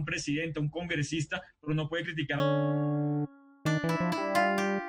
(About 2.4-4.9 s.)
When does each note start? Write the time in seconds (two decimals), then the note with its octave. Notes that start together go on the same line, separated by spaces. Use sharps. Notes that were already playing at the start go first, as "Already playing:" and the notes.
Already playing: D3 C#4
3.65 D#3 D4
3.84 E3
3.89 E4
4.00 F3
4.12 E4
4.18 G3
4.35 F4
4.58 G4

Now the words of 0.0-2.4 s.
presidente, un congresista, pero no puede criticar